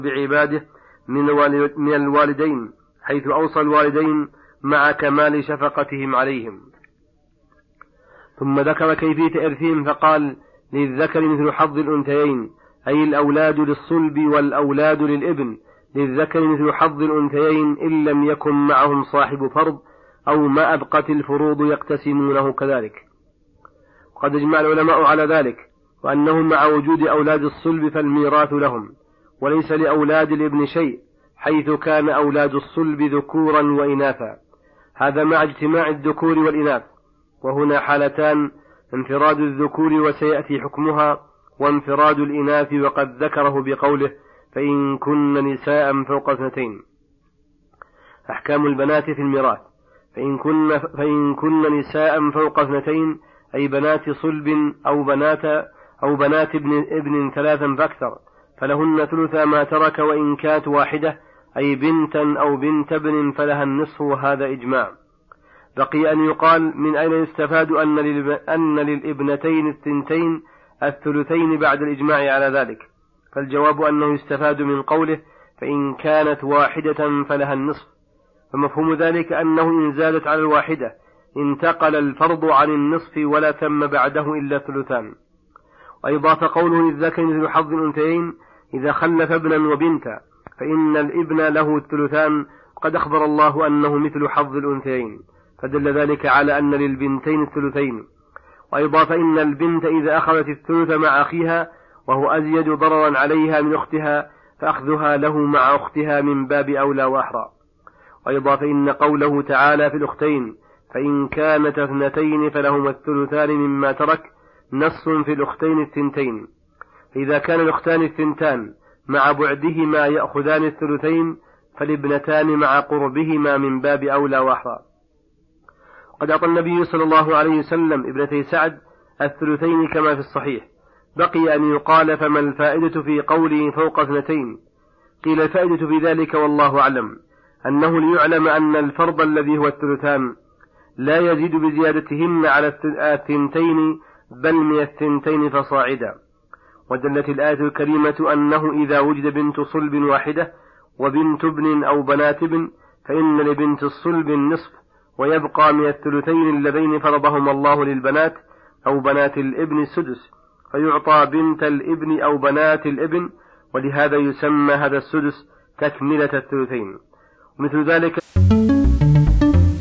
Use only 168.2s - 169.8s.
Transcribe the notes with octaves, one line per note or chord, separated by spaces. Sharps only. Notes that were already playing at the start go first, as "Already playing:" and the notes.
F#2
A3
C#4
B1
D3
D3
G#1
D4
F2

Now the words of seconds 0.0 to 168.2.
بعباده من الوالدين حيث أوصى الوالدين مع كمال شفقتهم عليهم. ثم ذكر كيفية إرثهم فقال للذكر مثل حظ الأنثيين أي الأولاد للصلب والأولاد للإبن. للذكر مثل حظ الأنثيين إن لم يكن معهم صاحب فرض أو ما أبقت الفروض يقتسمونه كذلك. وقد إجمع العلماء على ذلك وأنه مع وجود أولاد الصلب فالميراث لهم وليس لأولاد الإبن شيء حيث كان أولاد الصلب ذكورا وإناثا. هذا مع اجتماع الذكور والإناث وهنا حالتان انفراد الذكور وسيأتي حكمها وانفراد الإناث وقد ذكره بقوله فإن كن نساء فوق اثنتين أحكام البنات في الميراث فإن كن فإن كن نساء فوق اثنتين أي بنات صلب أو بنات أو بنات ابن ابن ثلاثا فأكثر فلهن ثلث ما ترك وإن كانت واحدة أي بنتا أو بنت ابن فلها النصف وهذا إجماع. بقي أن يقال من أين يستفاد أن, أن للابنتين الثنتين الثلثين بعد الإجماع على ذلك؟ فالجواب أنه يستفاد من قوله فإن كانت واحدة فلها النصف. فمفهوم ذلك أنه إن زادت على الواحدة انتقل الفرض عن النصف ولا تم بعده إلا ثلثان وإضاف قوله للذكر مثل حظ الأنثيين إذا خلف ابنا وبنتا فإن الإبن له الثلثان قد أخبر الله أنه مثل حظ الأنثيين فدل ذلك على أن للبنتين الثلثين. وأيضا فإن البنت إذا أخذت الثلث مع أخيها وهو أزيد ضررا عليها من أختها فأخذها له مع أختها من باب أولى وأحرى. وأيضا فإن قوله تعالى في الأختين فإن كانت اثنتين فلهما الثلثان مما ترك نص في الأختين الثنتين. فإذا كان الأختان الثنتان مع بعدهما يأخذان الثلثين فالابنتان مع قربهما من باب أولى وأحرى. قد أعطى النبي صلى الله عليه وسلم ابنتي سعد الثلثين كما في الصحيح. بقي أن يقال فما الفائدة في قوله فوق اثنتين؟ قيل الفائدة في ذلك والله أعلم أنه ليعلم أن الفرض الذي هو الثلثان لا يزيد بزيادتهن على الثنتين بل من الثنتين فصاعدا. ودلت الآية الكريمة أنه إذا وجد بنت صلب واحدة وبنت ابن أو بنات ابن فإن لبنت الصلب النصف ويبقى من الثلثين اللذين فرضهما الله للبنات أو بنات الابن السدس فيعطى بنت الابن أو بنات الابن ولهذا يسمى هذا السدس تكملة الثلثين. ومثل ذلك